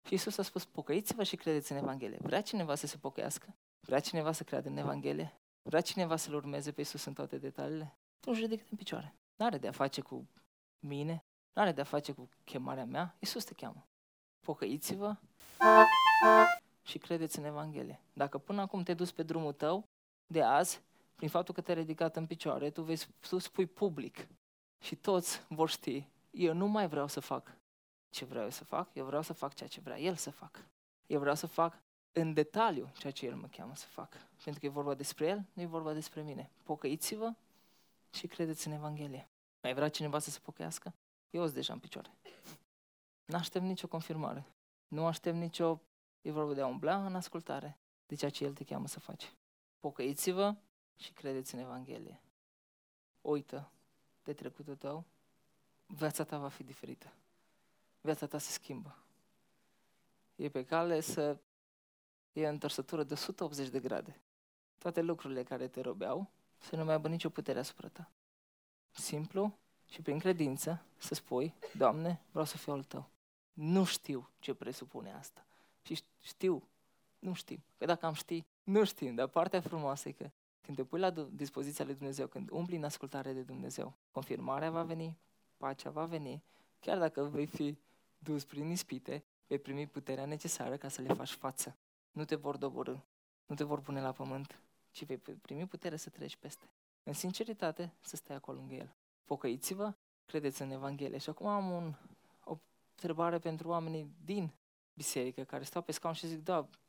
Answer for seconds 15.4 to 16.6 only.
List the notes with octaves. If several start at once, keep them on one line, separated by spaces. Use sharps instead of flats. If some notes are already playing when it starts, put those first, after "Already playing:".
A3 F4 G5
A5
C6
A5
A3 F4 G5
F5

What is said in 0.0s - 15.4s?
Și Isus a spus, pocăiți-vă și credeți în Evanghelie. Vrea cineva să se pocăiască? Vrea cineva să creadă în Evanghelie? Vrea cineva să-L urmeze pe Isus în toate detaliile? Nu ridică în picioare. N-are de a face cu mine, nu are de-a face cu chemarea mea, Iisus te cheamă. Pocăiți-vă